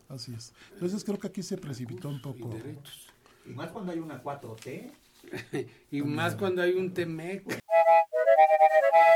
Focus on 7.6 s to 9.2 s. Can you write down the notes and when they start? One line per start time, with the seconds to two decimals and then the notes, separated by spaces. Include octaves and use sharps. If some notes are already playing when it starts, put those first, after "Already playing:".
7.70 E5 G#5
7.85 E5 G#5
8.14 B4 D#5
8.25 C#5 E5
8.37 D#5 G5
8.47 D#5 G5
8.58 D#5 G5
8.69 D#5 G5
8.80 C#5 E5
8.91 E5 G#5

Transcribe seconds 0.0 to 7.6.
así es. Entonces creo que aquí se precipitó un poco. Y, más cuando hay una 4T. y más cuando hay un TEMEC.